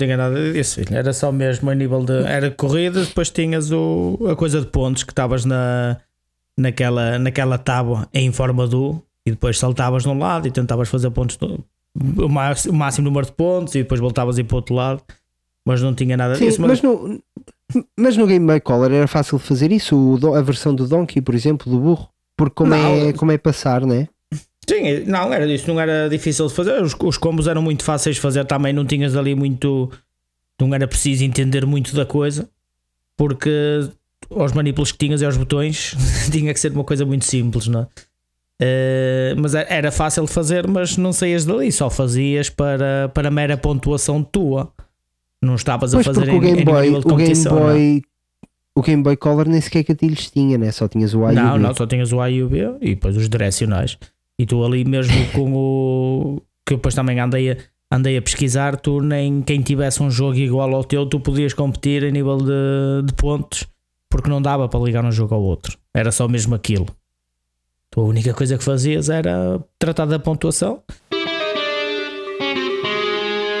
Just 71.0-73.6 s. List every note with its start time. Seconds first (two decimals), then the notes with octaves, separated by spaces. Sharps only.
71.12 E4 G4
71.27 E4
71.40 D#4 G#4
71.54 D4 G4
71.68 G#4
71.98 G4
72.27 G4
72.41 C#4
72.56 C4 F#4
72.70 G4
72.84 G#3 F#4
73.14 F4
73.42 F4